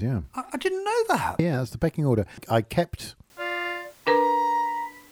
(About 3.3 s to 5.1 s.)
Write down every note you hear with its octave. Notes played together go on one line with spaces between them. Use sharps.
F4 D5
D4 A#4 B4 A#5 B5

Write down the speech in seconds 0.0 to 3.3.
Yeah. I, I didn't know that. Yeah, that's the pecking order. I kept